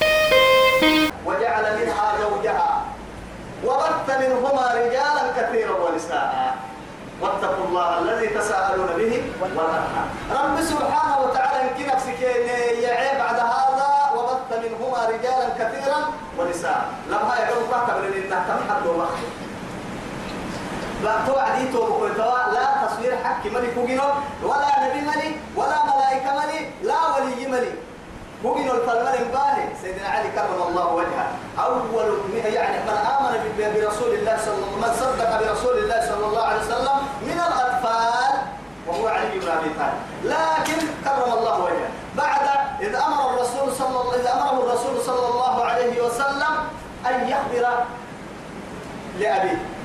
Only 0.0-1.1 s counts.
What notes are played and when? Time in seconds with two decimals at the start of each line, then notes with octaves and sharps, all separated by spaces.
0.02 D#5
0.32 C5
0.82 D#4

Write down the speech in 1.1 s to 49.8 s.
وجعل منها زوجها. وبث منهما رجالا كثيرا ونساء. واتقوا الله الذي تساءلون به والأرحام. رب سبحانه وتعالى يمكن نفسك يعيب بعد هذا. وبث منهما رجالا كثيرا ونساء. لما يقول فاكر من انها كم حد ومخي لا تصوير حق ملك وجنو ولا نبي ملك ولا ملائكة ملك لا ولي ملك. وجنو الفلمل باهي سيدنا علي كرم الله وجهه. أول يعني من آمن برسول الله صلى الله من صدق برسول الله صلى الله عليه وسلم من الأطفال وهو علي بن أبي طالب. لكن كرم الله وجهه. بعد إذ أمر الرسول صلى الله إذا أمره الرسول صلى الله عليه وسلم أن يخبر لأبيه.